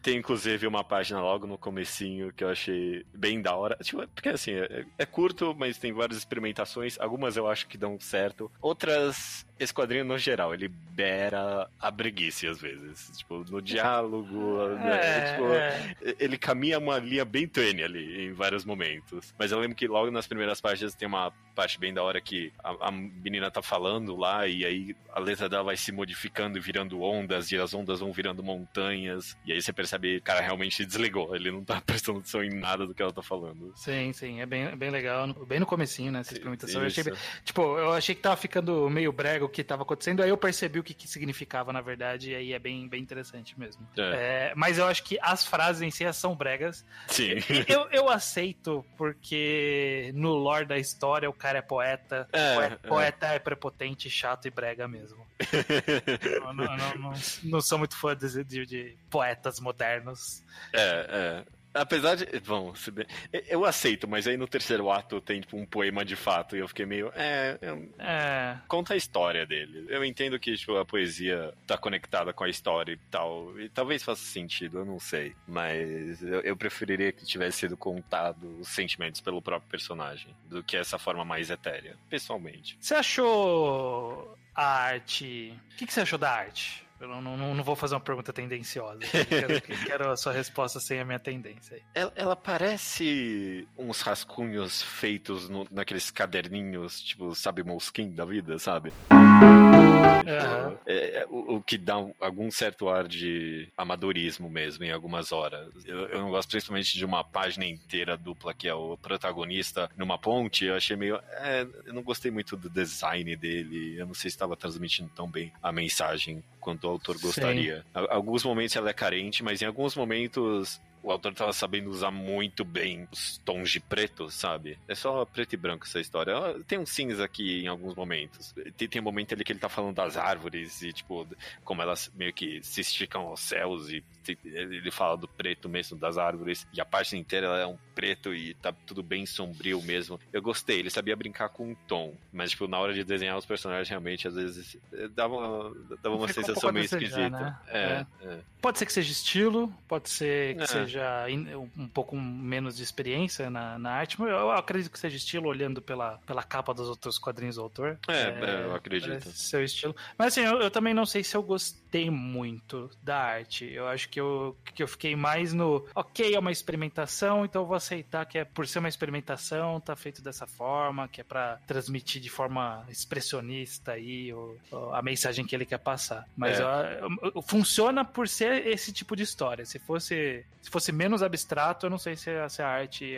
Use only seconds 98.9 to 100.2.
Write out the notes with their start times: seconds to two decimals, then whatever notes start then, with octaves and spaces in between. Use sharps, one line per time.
99.11 G#2 C#4
99.41 G#3 E4
99.72 D#3 E4
100.03 G4